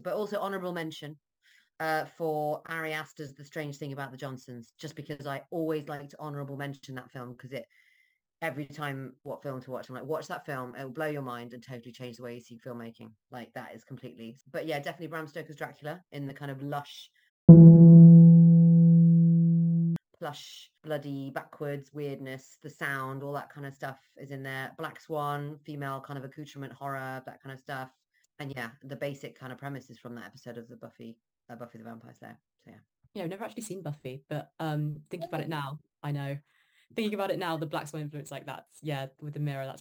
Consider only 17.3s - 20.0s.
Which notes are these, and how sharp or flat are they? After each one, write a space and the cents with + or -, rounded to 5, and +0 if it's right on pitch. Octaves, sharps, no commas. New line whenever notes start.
E3 +25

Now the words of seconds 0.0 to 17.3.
But also honourable mention uh, for Ari Aster's The Strange Thing About the Johnsons, just because I always like to honourable mention that film because it every time what film to watch. I'm like, watch that film. It'll blow your mind and totally change the way you see filmmaking. Like that is completely. But yeah, definitely Bram Stoker's Dracula in the kind of lush,